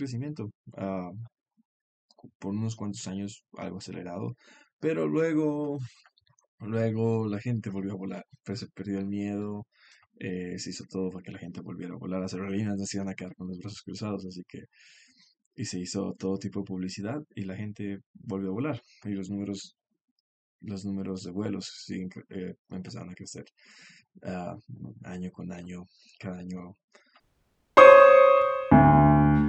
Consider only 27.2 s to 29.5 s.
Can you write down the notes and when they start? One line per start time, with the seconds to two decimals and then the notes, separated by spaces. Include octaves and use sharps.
27.77 C5 C#5 C#6 D#6
28.71 D2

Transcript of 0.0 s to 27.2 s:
crecimiento. ah, por unos cuantos años algo acelerado, pero luego, luego la gente volvió a volar, pues se perdió el miedo, eh, se hizo todo para que la gente volviera a volar, las aerolíneas no se iban a quedar con los brazos cruzados, así que, y se hizo todo tipo de publicidad y la gente volvió a volar, y los números los números de vuelos siguen, eh, empezaron a crecer ah, año con año, cada año